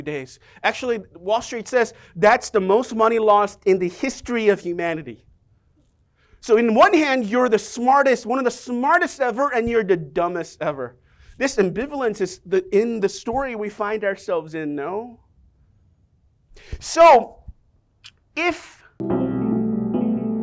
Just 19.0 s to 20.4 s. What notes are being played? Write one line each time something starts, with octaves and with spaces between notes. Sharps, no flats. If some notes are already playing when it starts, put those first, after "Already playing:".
Already playing: B2 G3 E4
B1 C4
C4
B2 G3
A3
B1
B2 G3
B1 B3
A3
B2 G3 A3